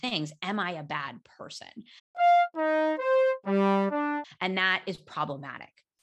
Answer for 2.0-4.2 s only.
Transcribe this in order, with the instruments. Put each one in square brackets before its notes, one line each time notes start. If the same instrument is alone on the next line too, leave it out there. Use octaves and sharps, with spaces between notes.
[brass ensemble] F5
D#4
C5
G3
D4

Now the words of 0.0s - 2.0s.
things am I a bad person?